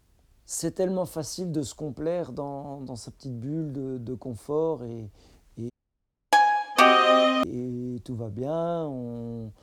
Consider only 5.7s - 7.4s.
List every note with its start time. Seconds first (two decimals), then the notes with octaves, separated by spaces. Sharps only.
6.33 G#5
6.78 C4 F#4 G4 D#5